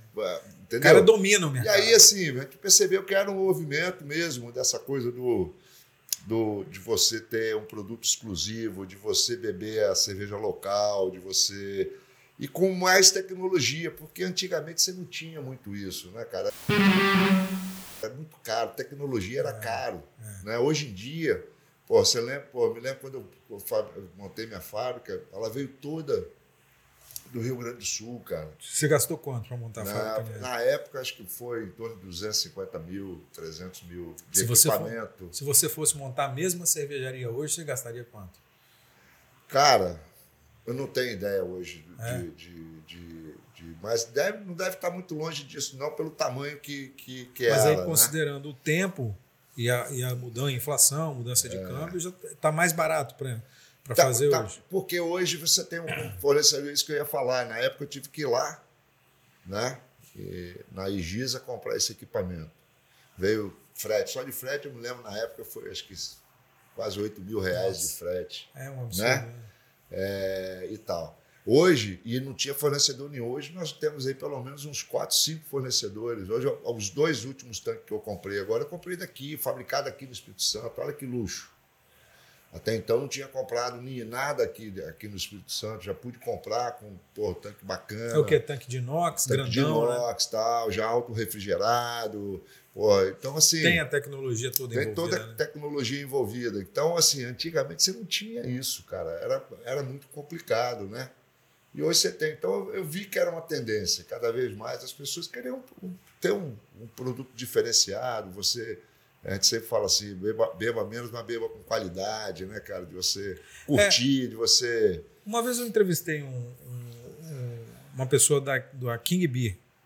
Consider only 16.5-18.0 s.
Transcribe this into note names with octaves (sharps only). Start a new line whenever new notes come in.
G#3
G3
F#3
G3
F#3